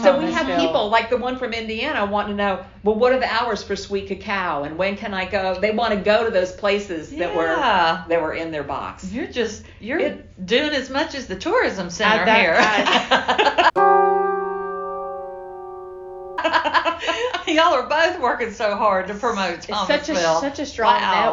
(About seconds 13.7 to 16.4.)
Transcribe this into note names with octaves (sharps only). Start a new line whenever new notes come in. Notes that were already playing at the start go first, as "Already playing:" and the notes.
F#3 G4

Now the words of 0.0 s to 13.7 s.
So we have Thomasville. people like the one from Indiana want to know, well, what are the hours for Sweet Cacao and when can I go? They want to go to those places that were that were in their box. You're just you're It- doing as much as the tourism center that- here.